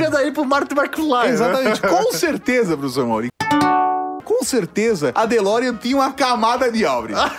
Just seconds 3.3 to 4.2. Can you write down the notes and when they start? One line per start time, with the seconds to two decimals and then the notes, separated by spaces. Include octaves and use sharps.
3.40 A4
3.51 D4
3.61 F#4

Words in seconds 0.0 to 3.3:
Dar ele pro Martin McFly. Exatamente. Né? Com certeza, professor Mauri.